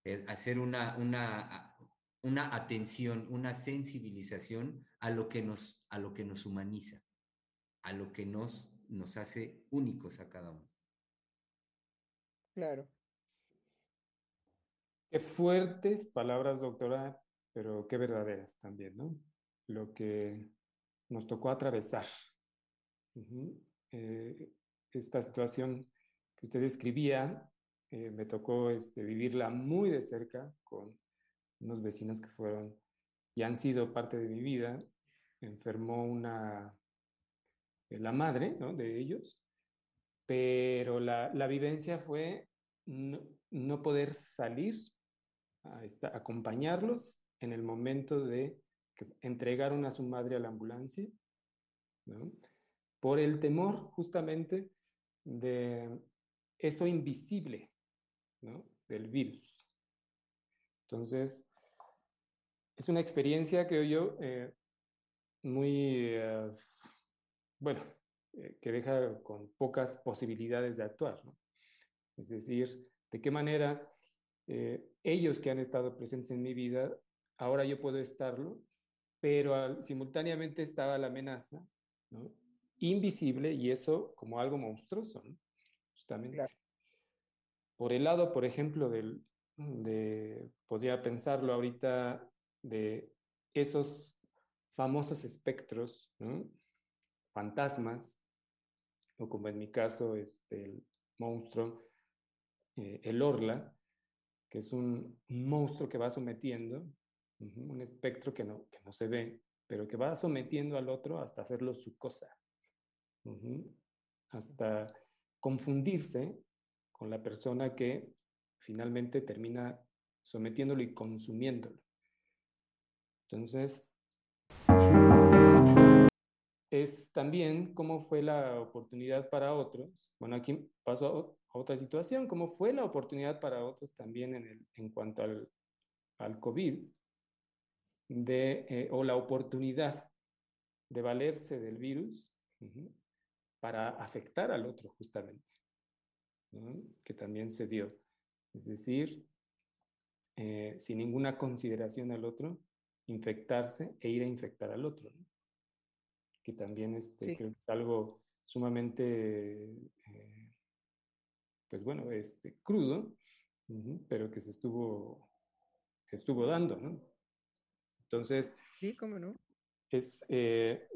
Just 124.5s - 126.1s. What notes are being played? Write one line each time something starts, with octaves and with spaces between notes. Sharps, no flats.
F#2
D#3 G3
F#2
D#3 G3
C3
D#3 G#3 C4